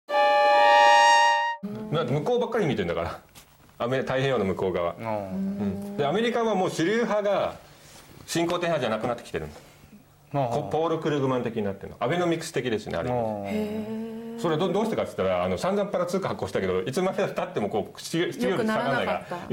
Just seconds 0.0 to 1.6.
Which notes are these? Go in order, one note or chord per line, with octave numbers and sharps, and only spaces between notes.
D5 G#5
A#5